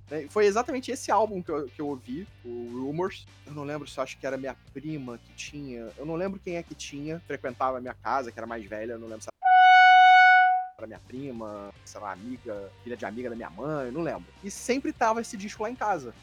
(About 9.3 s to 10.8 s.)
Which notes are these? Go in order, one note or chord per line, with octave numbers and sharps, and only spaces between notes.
F#5